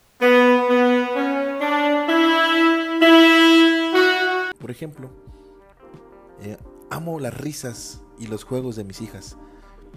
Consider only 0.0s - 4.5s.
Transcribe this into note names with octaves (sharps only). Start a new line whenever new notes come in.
B3
B3
C#4
D4
E4
E4
F#4